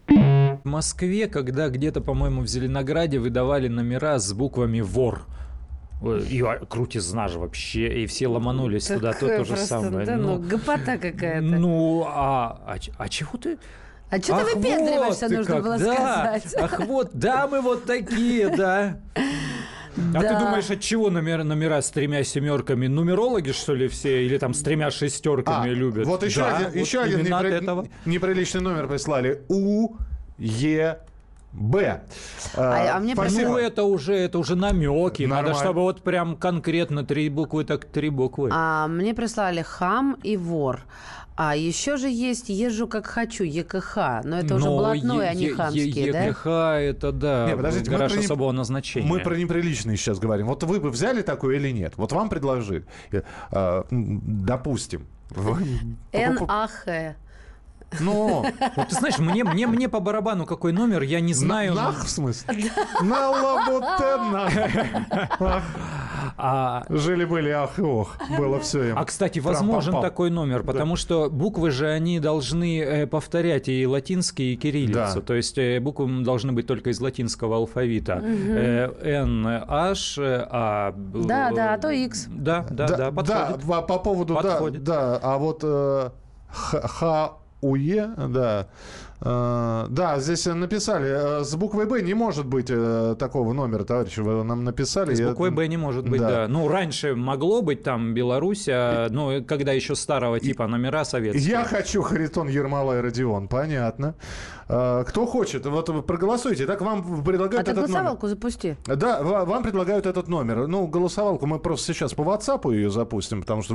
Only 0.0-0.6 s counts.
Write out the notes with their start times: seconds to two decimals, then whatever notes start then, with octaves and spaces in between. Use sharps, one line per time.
0.11 D4
0.16 G#3
0.21 C#3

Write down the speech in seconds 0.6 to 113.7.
Москве, когда где-то, по-моему, в Зеленограде выдавали номера с буквами «вор». И крутизна же вообще, и все ломанулись туда, то, то же самое. Да, ну, Ну, гопота какая-то. ну, а, а, а чего ты... а что Ах, ты выпендриваешься, вот нужно как, было да, сказать. Ах, вот, да, мы вот такие, да. А ты думаешь, от чего номера, номера с тремя семерками? Нумерологи, что ли, все? Или там с тремя шестерками А, любят? Вот еще Да, один, вот еще один непри- этого. неприличный номер прислали. У, Е, Б. А- а мне спасибо. Ну, это уже, это уже намеки. Надо, Нормально. чтобы вот прям конкретно три буквы, так три буквы. А мне прислали хам и вор. А еще же есть езжу как хочу, ЕКХ. Но это уже Но блатной, а не Е- Е- да? ЕКХ это да, Не, подождите, мы гараж про не- особого назначения. Мы про неприличные сейчас говорим. Вот вы бы взяли такое или нет? Вот вам предложили. Э, Допустим. НАХ. Ну, Вот ты знаешь, мне, мне, мне по барабану какой номер, я не знаю. на- нах в смысле? На лабутена. А, Жили-были, ах и ох. Было все им. а, кстати, возможен Трам-пам-пам. такой номер, потому что буквы же они должны э, повторять и латинский, и кириллицу. Да. То есть э, буквы должны быть только из латинского алфавита. Э, Н, H, А. б- Да, да, а то X. Да, да, да, подходит. по, по поводу, да, Подходит. да, а вот э, Х, Х, УЕ, да, Э, Да, здесь написали, э, с буквой «Б» не может быть э, такого номера, товарищи, вы нам написали. С буквой «Б» не может быть, Да. да. Ну, раньше могло быть там Беларусь, а, ну, когда еще старого типа номера советские. Я хочу Харитон Ермолай Родион, понятно. Э, Кто хочет, вот проголосуйте. Так вам А предлагают ты этот номер. голосовалку запусти. Да, ва- вам предлагают этот номер. Ну, голосовалку мы просто сейчас по WhatsApp ее запустим, потому что